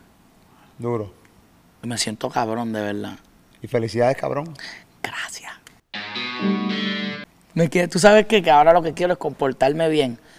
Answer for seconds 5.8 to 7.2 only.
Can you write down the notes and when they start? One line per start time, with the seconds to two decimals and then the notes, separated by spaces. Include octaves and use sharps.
5.95 G#2
6.16 B2
6.39 G3 A3 D#4
6.71 D3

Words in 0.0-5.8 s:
Duro. Me siento cabrón, de verdad. Y felicidades, cabrón. Gracias.